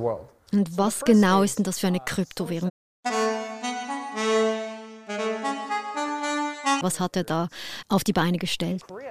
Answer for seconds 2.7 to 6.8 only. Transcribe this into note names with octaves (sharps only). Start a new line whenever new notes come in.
B3
A3
B3
C#4
A3
G#3
A3
C#4
G#4
D4
D4
C#4